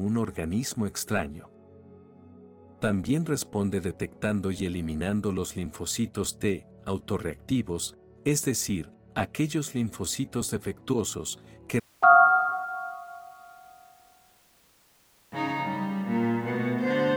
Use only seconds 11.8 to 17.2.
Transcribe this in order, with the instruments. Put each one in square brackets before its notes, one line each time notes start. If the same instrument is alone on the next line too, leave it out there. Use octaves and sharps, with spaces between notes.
[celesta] F5 F#5 C#6 D#6 F6
[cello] C#3 D#4
G3
A#2
B2 A3
D3 C5